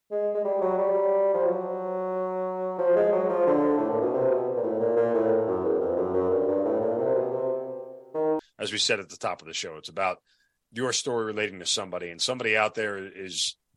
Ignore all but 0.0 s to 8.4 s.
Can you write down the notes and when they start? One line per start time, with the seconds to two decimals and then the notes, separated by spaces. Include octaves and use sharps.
0.11 G#3
0.35 G#3
0.44 G3
0.61 F#3
0.78 G3
1.34 F3
1.45 F#3
2.79 F3
2.96 G#3
3.13 F#3
3.29 F3
3.46 D3
3.78 A2
3.90 A#2
4.01 B2
4.13 C3
4.30 B2
4.56 A#2
4.63 A2
4.80 A#2
4.96 A#2
5.14 A2
5.47 F#2
5.64 E2
5.80 F2
5.97 F#2
6.14 F#2
6.30 G2
6.48 G2
6.65 A2
6.81 A#2
6.98 C3
7.15 B2
7.31 C3
8.14 D#3